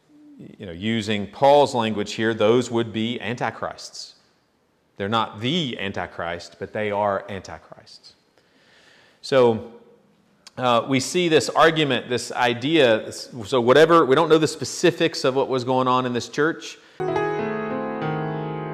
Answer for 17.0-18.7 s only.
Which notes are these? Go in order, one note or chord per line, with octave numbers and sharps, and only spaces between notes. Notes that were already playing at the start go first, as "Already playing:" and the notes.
Already playing: D#3 C4 F#4 G#4
E4
G#4
A3
C4
D#3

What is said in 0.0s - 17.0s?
you know, using Paul's language here, those would be antichrists. They're not the antichrist, but they are antichrists. So, uh, we see this argument, this idea. So, whatever, we don't know the specifics of what was going on in this church,